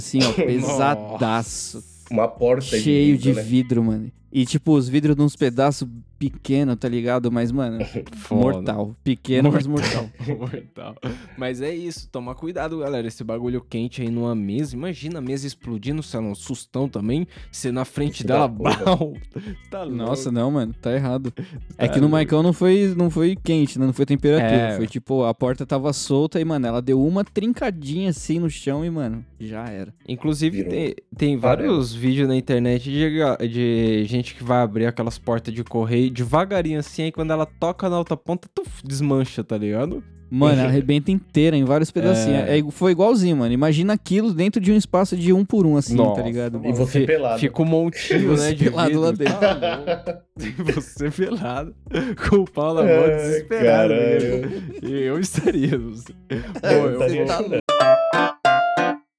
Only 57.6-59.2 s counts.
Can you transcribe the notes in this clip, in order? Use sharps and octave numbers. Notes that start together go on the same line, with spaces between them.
D5
C3 E5
F3 B3 D4
C3 F5
F3 B3 D4